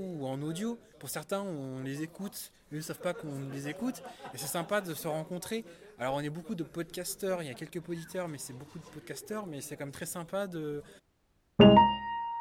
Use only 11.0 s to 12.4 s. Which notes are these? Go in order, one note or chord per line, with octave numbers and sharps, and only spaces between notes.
C2 G#3 F7
A#5